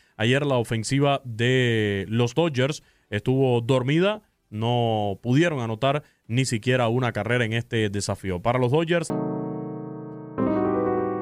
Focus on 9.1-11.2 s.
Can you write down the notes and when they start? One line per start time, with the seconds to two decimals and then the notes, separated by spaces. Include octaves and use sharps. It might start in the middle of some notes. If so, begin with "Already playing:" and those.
Already playing: C3 D#3 F#3 A3 D#4
10.38 A2 G3 C4
10.46 D#4
10.56 F#4
10.65 G4
10.74 B4
10.86 F#4
10.97 G4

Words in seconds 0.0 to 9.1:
ayer la ofensiva de los Dodgers estuvo dormida no pudieron anotar ni siquiera una carrera en este desafío. Para los Dodgers,